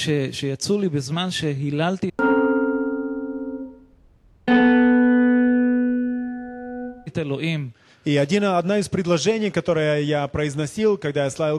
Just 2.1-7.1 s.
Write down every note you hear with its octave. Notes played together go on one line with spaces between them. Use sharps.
C4 C#4 A4 C5 A#5 F6
B3 A4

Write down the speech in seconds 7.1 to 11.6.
את אלוהים, И один, одно из предложений, которое я произносил, когда я славил